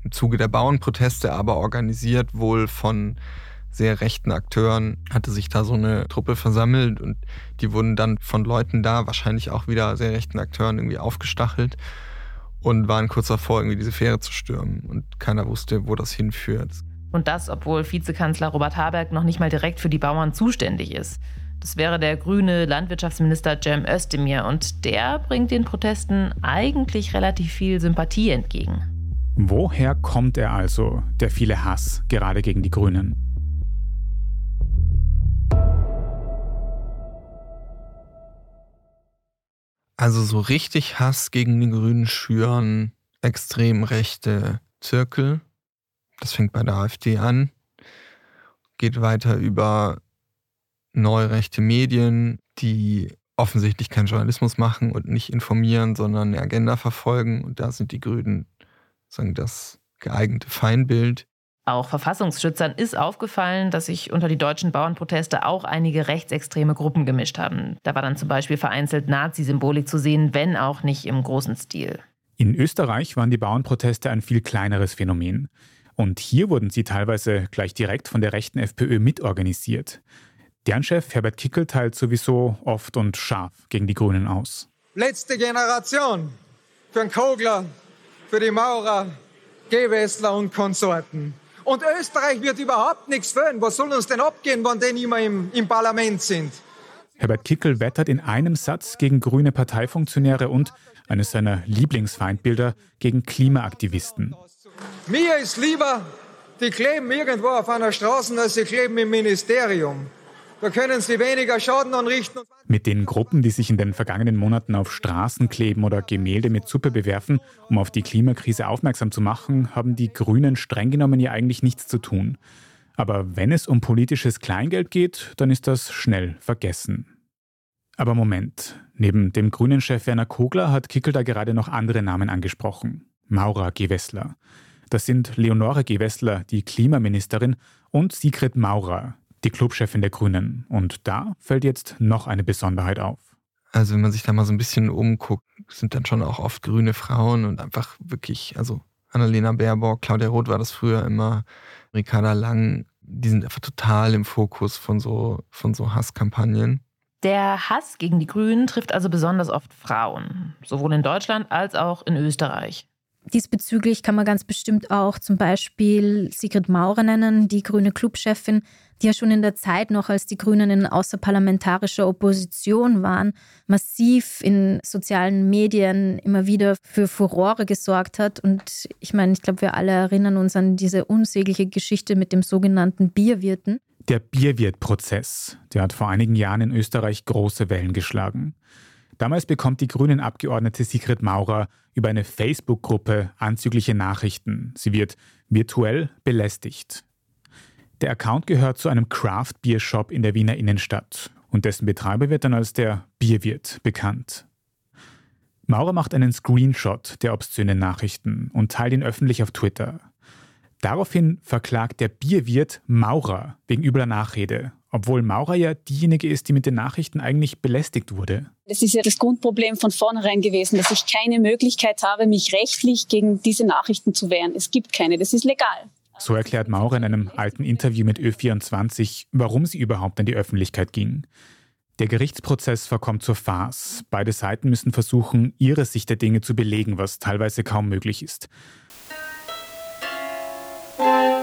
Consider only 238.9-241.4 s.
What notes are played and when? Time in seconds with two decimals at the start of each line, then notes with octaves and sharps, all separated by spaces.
239.10 D#4
239.48 E5
240.02 C#4 E4 F4
241.00 C4 G#4 E5 A5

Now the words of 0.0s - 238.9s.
im Zuge der Bauernproteste aber organisiert wohl von sehr rechten Akteuren hatte sich da so eine Truppe versammelt und die wurden dann von Leuten da, wahrscheinlich auch wieder sehr rechten Akteuren, irgendwie aufgestachelt und waren kurz davor, irgendwie diese Fähre zu stürmen. Und keiner wusste, wo das hinführt. Und das, obwohl Vizekanzler Robert Habeck noch nicht mal direkt für die Bauern zuständig ist. Das wäre der grüne Landwirtschaftsminister Cem Özdemir und der bringt den Protesten eigentlich relativ viel Sympathie entgegen. Woher kommt er also, der viele Hass, gerade gegen die Grünen? Also so richtig Hass gegen die Grünen schüren extrem rechte Zirkel. Das fängt bei der AfD an, geht weiter über neurechte Medien, die offensichtlich keinen Journalismus machen und nicht informieren, sondern eine Agenda verfolgen. Und da sind die Grünen sagen das geeignete Feindbild. Auch Verfassungsschützern ist aufgefallen, dass sich unter die deutschen Bauernproteste auch einige rechtsextreme Gruppen gemischt haben. Da war dann zum Beispiel vereinzelt Nazi-Symbolik zu sehen, wenn auch nicht im großen Stil. In Österreich waren die Bauernproteste ein viel kleineres Phänomen. Und hier wurden sie teilweise gleich direkt von der rechten FPÖ mitorganisiert. Deren Chef Herbert Kickel teilt sowieso oft und scharf gegen die Grünen aus. Letzte Generation für den Kogler, für die Maurer, Gewessler und Konsorten. Und Österreich wird überhaupt nichts fehlen. Was soll uns denn abgehen, wenn die immer im, im Parlament sind? Herbert Kickel wettert in einem Satz gegen grüne Parteifunktionäre und eines seiner Lieblingsfeindbilder gegen Klimaaktivisten. Mir ist lieber, die kleben irgendwo auf einer Straße, als sie kleben im Ministerium. Da können sie weniger Schaden anrichten. Mit den Gruppen, die sich in den vergangenen Monaten auf Straßen kleben oder Gemälde mit Suppe bewerfen, um auf die Klimakrise aufmerksam zu machen, haben die Grünen streng genommen ja eigentlich nichts zu tun. Aber wenn es um politisches Kleingeld geht, dann ist das schnell vergessen. Aber Moment, neben dem grünen Chef Werner Kogler hat Kickel da gerade noch andere Namen angesprochen. Maura Gewessler. Das sind Leonore Gewessler, die Klimaministerin, und Sigrid Maurer, die Clubchefin der Grünen. Und da fällt jetzt noch eine Besonderheit auf. Also wenn man sich da mal so ein bisschen umguckt, sind dann schon auch oft grüne Frauen und einfach wirklich, also Annalena Baerbock, Claudia Roth war das früher immer, Ricarda Lang, die sind einfach total im Fokus von so, von so Hasskampagnen. Der Hass gegen die Grünen trifft also besonders oft Frauen, sowohl in Deutschland als auch in Österreich. Diesbezüglich kann man ganz bestimmt auch zum Beispiel Sigrid Maurer nennen, die grüne Clubchefin, die ja schon in der Zeit noch, als die Grünen in außerparlamentarischer Opposition waren, massiv in sozialen Medien immer wieder für Furore gesorgt hat. Und ich meine, ich glaube, wir alle erinnern uns an diese unsägliche Geschichte mit dem sogenannten Bierwirten. Der Bierwirt-Prozess, der hat vor einigen Jahren in Österreich große Wellen geschlagen. Damals bekommt die Grünen-Abgeordnete Sigrid Maurer über eine Facebook-Gruppe anzügliche Nachrichten. Sie wird virtuell belästigt. Der Account gehört zu einem Craft-Bier-Shop in der Wiener Innenstadt und dessen Betreiber wird dann als der Bierwirt bekannt. Maurer macht einen Screenshot der obszönen Nachrichten und teilt ihn öffentlich auf Twitter. Daraufhin verklagt der Bierwirt Maurer wegen übler Nachrede, obwohl Maurer ja diejenige ist, die mit den Nachrichten eigentlich belästigt wurde. Das ist ja das Grundproblem von vornherein gewesen, dass ich keine Möglichkeit habe, mich rechtlich gegen diese Nachrichten zu wehren. Es gibt keine, das ist legal. So erklärt Maurer in einem alten Interview mit Ö24, warum sie überhaupt in die Öffentlichkeit ging. Der Gerichtsprozess verkommt zur Farce. Beide Seiten müssen versuchen, ihre Sicht der Dinge zu belegen, was teilweise kaum möglich ist.